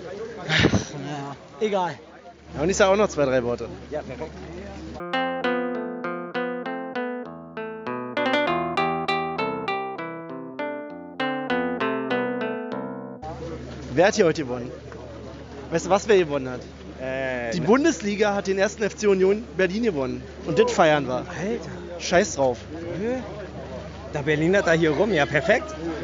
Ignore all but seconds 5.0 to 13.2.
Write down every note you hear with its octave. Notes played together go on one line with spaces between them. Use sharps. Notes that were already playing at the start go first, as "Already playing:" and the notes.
Already playing: F3
F2 C4
F3 B3
A3
F3
F3 B3
A3 C4
A3 B3
E2
A3
B2
B2 D4
C4
D4
E2 F4
E2 G4
E2 G4
C2 A4
C2 G4
E3 E4
C3
A3 D4
F2
D3 C4
F2 B3
C3 A3
C2 B3
A3
C2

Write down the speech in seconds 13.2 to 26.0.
Wer hat hier heute gewonnen? Weißt du, was wer gewonnen hat? Äh, Die Bundesliga hat den ersten FC Union Berlin gewonnen. Und das feiern wir. Alter, Scheiß drauf. da Berliner da hier rum, ja perfekt.